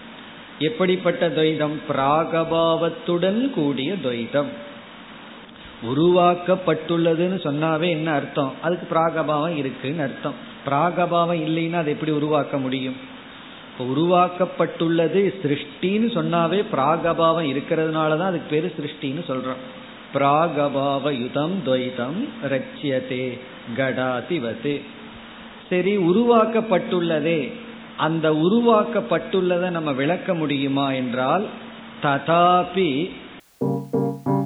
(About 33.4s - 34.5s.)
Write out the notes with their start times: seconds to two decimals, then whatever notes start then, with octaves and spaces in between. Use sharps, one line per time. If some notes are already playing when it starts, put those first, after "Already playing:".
33.61 C#3 G3 A#3
33.93 C#3 G3 A#3
34.26 C#3 G3